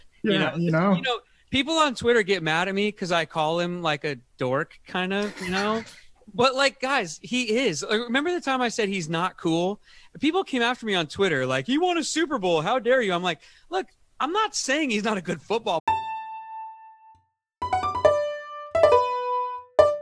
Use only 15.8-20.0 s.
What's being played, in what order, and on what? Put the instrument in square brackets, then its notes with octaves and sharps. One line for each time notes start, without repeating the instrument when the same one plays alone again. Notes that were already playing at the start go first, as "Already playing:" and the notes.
[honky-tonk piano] A5
B5
F#5
D6
B5
D5
E5
D5
B4
D5